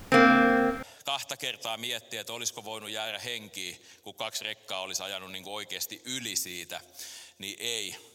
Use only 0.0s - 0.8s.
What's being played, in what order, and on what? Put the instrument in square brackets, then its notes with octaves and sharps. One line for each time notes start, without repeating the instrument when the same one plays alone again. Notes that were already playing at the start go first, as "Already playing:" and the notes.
[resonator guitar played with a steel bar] A#3 C4